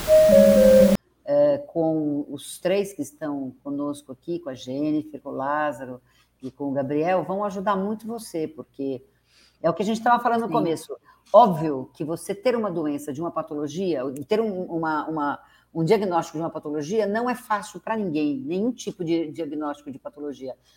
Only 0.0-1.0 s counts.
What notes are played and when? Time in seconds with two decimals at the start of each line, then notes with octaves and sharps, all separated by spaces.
0.09 D#5
0.29 G#3
0.32 G3 C#5
0.57 C5
0.80 G3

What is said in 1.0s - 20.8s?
uh, com os três que estão conosco aqui, com a Jennifer, com o Lázaro e com o Gabriel, vão ajudar muito você, porque é o que a gente estava falando no Sim. começo. Óbvio que você ter uma doença de uma patologia, ter um, uma, uma, um diagnóstico de uma patologia não é fácil para ninguém, nenhum tipo de diagnóstico de patologia.